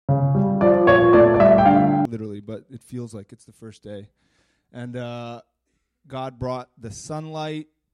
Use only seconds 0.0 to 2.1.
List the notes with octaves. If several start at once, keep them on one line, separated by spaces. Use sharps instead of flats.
C#3
G3
F3 D5
A#2 C#5
A3 D5
D5
G3 E5
G5
D3 F5